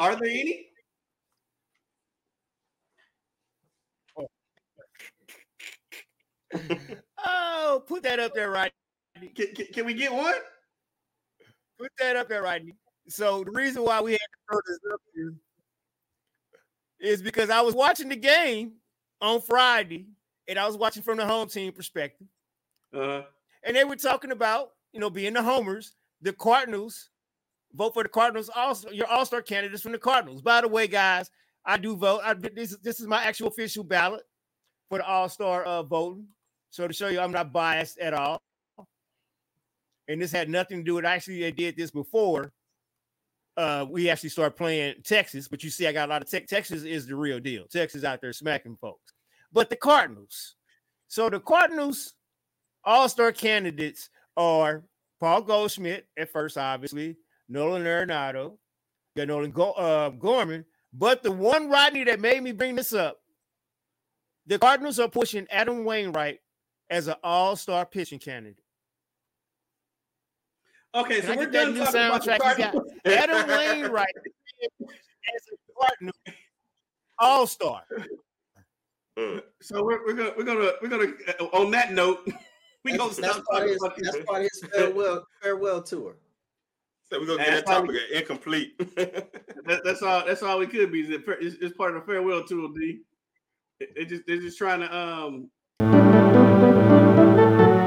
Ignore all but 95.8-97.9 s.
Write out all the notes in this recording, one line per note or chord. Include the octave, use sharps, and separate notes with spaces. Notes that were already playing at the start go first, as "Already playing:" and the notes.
Already playing: A2
G3 D4
A3
G3 B3
B3
A2
D4
A2 E4
A4
F#3 A4